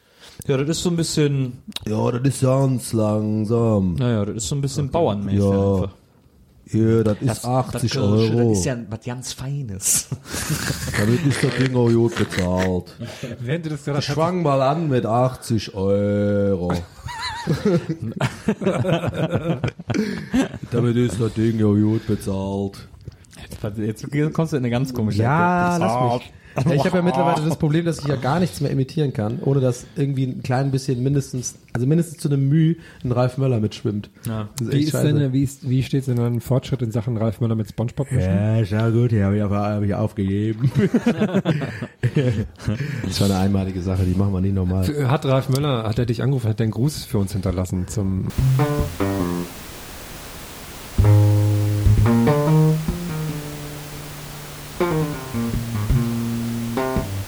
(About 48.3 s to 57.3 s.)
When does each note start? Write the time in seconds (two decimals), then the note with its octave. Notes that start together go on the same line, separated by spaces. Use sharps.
48.38 C3
48.59 D3
48.79 F2
49.00 G2
49.19 F2
50.98 G2
51.04 G#2
51.86 G#2
51.98 G#2
52.05 A#2
52.27 D3
52.47 D#3
52.88 F3
53.09 D#3
53.29 D3
54.80 F3
54.91 D#3
55.01 D3
55.13 C3
55.34 A#2
55.54 A#2
55.74 G#2
55.90 C3
55.95 A#2
56.77 C3
56.96 G2